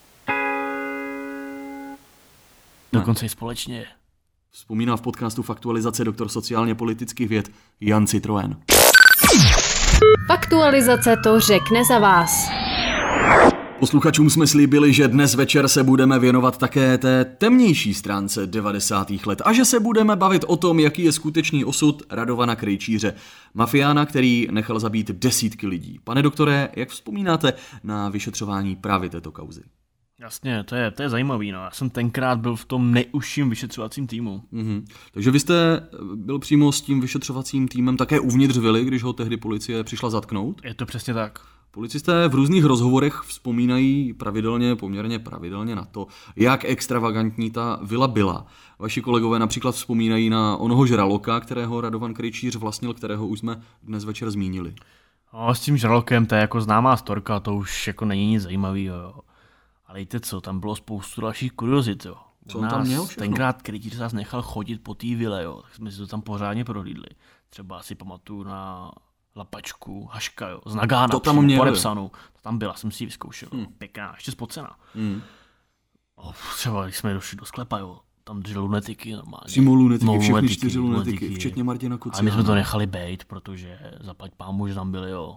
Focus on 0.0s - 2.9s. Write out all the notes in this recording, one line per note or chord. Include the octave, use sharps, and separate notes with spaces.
C#4 G#4 B4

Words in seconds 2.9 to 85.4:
dokonce i společně. Vzpomíná v podcastu Faktualizace doktor sociálně politických věd Jan Citroen. Faktualizace to řekne za vás. Posluchačům jsme slíbili, že dnes večer se budeme věnovat také té temnější stránce 90. let a že se budeme bavit o tom, jaký je skutečný osud Radovana Krejčíře, mafiána, který nechal zabít desítky lidí. Pane doktore, jak vzpomínáte na vyšetřování právě této kauzy? Jasně, to je, to je zajímavý, no. Já jsem tenkrát byl v tom nejužším vyšetřovacím týmu. Mhm. Takže vy jste byl přímo s tím vyšetřovacím týmem také uvnitř vily, když ho tehdy policie přišla zatknout? Je to přesně tak. Policisté v různých rozhovorech vzpomínají pravidelně, poměrně pravidelně na to, jak extravagantní ta vila byla. Vaši kolegové například vzpomínají na onoho žraloka, kterého Radovan Krejčíř vlastnil, kterého už jsme dnes večer zmínili. No, s tím žralokem, to je jako známá storka, to už jako není nic zajímavého, jo. Ale víte co, tam bylo spoustu dalších kuriozit, jo. Co on tam měl všechno? Tenkrát krytíř nás nechal chodit po té vile, jo, tak jsme si to tam pořádně prohlídli. Třeba si pamatuju na lapačku, haška, jo, z Nagána, To tam přímo měl, podepsanou. To tam byla, jsem si ji vyzkoušel, hmm. pěkná, ještě spocená. Hmm. O, třeba když jsme došli do sklepa, jo, tam držel lunetiky normálně. Přímo lunetiky, No, všechny čtyři lunetiky, včetně Martina A my Kuciana. jsme to nechali bejt, protože zaplať pámu, že tam byli, jo.